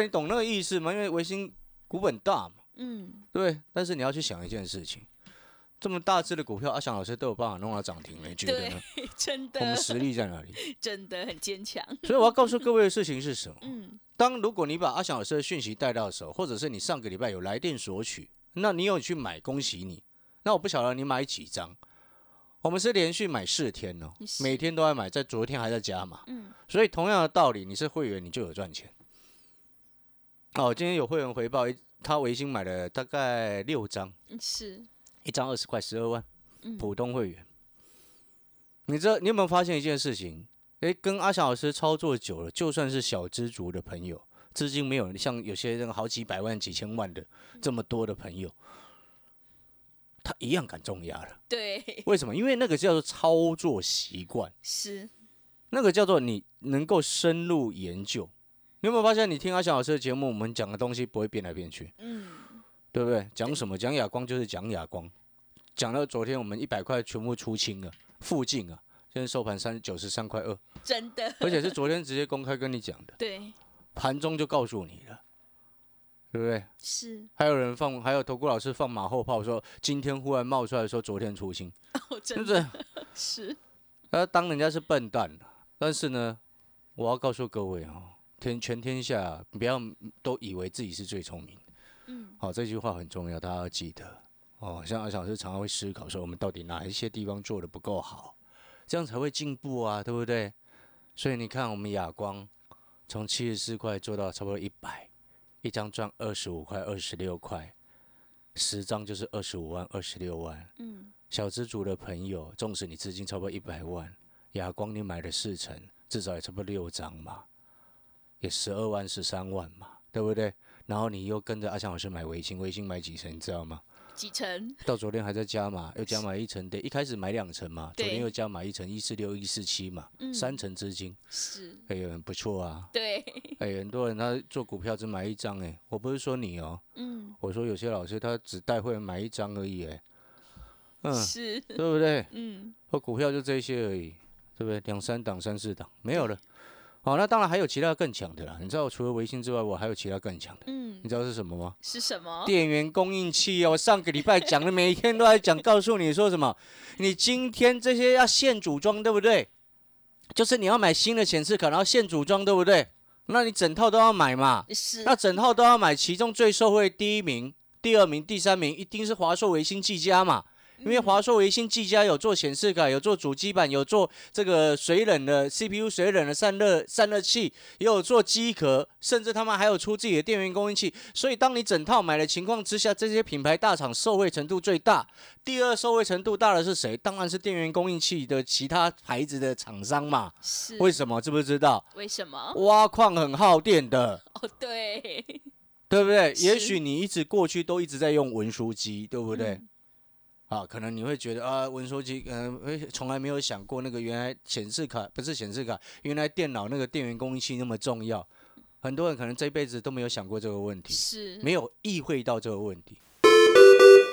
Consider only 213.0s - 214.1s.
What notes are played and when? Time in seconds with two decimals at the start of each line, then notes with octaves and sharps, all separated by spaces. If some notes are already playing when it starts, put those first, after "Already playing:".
213.24 F4 A4
213.55 G4 B4
213.79 G4 B4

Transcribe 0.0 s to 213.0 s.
你懂那个意思吗？因为维新股本大嘛，嗯，对？但是你要去想一件事情，这么大只的股票，阿翔老师都有办法弄到涨停了，你觉得呢？真的我们，实力在哪里？真的很坚强。所以我要告诉各位的事情是什么？嗯，当如果你把阿翔老师的讯息带到手，或者是你上个礼拜有来电索取，那你有去买，恭喜你。那我不晓得你买几张，我们是连续买四天哦，每天都在买，在昨天还在加嘛。嗯，所以同样的道理，你是会员你就有赚钱。哦，今天有会员回报，他微星买了大概六张，是，一张二十块，十二万，嗯普通会员。你知道你有没有发现一件事情？诶，跟阿翔老师操作久了，就算是小知足的朋友，资金没有像有些人好几百万、几千万的这么多的朋友，他一样敢重压了。对，为什么？因为那个叫做操作习惯，是，那个叫做你能够深入研究。你有没有发现，你听阿翔老师的节目，我们讲的东西不会变来变去，嗯，对不对？讲什么？讲哑光就是讲哑光，讲到昨天我们一百块全部出清了，附近啊，现在收盘三九十三块二，真的，而且是昨天直接公开跟你讲的，对，盘中就告诉你了，对不对？是，还有人放，还有投顾老师放马后炮说，今天忽然冒出来说昨天出清，哦，真的是？是，他当人家是笨蛋。但是呢，我要告诉各位哦，天全天下不要都以为自己是最聪明。嗯，好，这句话很重要，大家要记得哦。像阿小老师常常会思考说，我们到底哪一些地方做的不够好，这样才会进步啊，对不对？所以你看，我们亚光从七十四块做到差不多一百，一张赚二十五块、二十六块，十张就是二十五万、二十六万。嗯，小资族的朋友，纵使你资金超过一百万，亚光你买了四成，至少也差不多六张嘛，也十二万、十三万嘛，对不对？然后你又跟着阿翔老师买微星，微星买几层，你知道吗？几层？到昨天还在加码，又加买一层，对，一开始买两层嘛，昨天又加买一层，一四六、一四七嘛，嗯三层资金，是，哎呦，很不错啊。对，哎，很多人他做股票只买一张，哎，我不是说你哦，嗯，我说有些老师他只带会员买一张而已，哎，嗯，是，对不对？嗯，我股票就这些而已，对不对？两三档、三四档没有了。好，那当然还有其他更强的啦。你知道，除了微信之外，我还有其他更强的。嗯，你知道是什么吗？是什么？电源供应器哦。我上个礼拜讲的，每一天都在讲，告诉你说什么？你今天这些要现组装，对不对？就是你要买新的显示卡，然后现组装，对不对？那你整套都要买嘛？是，那整套都要买，其中最受惠第一名、第二名、第三名一定是华硕、维星、技嘉嘛。因为华硕、微星、技嘉有做显示卡，有做主机板，有做这个水冷的 CPU 水冷的散热散热器，也有做机壳，甚至他们还有出自己的电源供应器。所以，当你整套买的情况之下，这些品牌大厂受惠程度最大。第二受惠程度大的是谁？当然是电源供应器的其他牌子的厂商嘛。是，为什么？知不知道？为什么？挖矿很耗电的。哦，对，对不对？也许你一直过去都一直在用文书机，对不对？嗯啊，可能你会觉得啊，文书机，嗯、呃，从来没有想过那个原来显示卡不是显示卡，原来电脑那个电源供应器那么重要。很多人可能这辈子都没有想过这个问题，是，没有意会到这个问题。